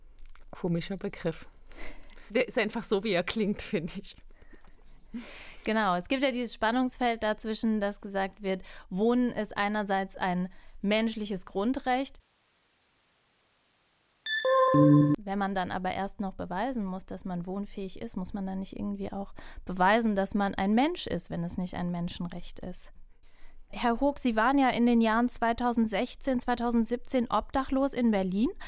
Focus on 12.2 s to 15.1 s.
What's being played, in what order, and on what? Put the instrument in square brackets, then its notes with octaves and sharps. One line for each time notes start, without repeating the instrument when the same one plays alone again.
[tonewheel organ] A6
C5
D3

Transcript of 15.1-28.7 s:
Wenn man dann aber erst noch beweisen muss, dass man wohnfähig ist, muss man dann nicht irgendwie auch beweisen, dass man ein Mensch ist, wenn es nicht ein Menschenrecht ist. Herr Hoog, Sie waren ja in den Jahren 2016, 2017 obdachlos in Berlin.